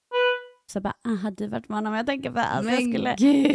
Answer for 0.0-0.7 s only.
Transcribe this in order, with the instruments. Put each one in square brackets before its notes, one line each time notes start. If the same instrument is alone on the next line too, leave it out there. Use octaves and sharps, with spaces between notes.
[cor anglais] B4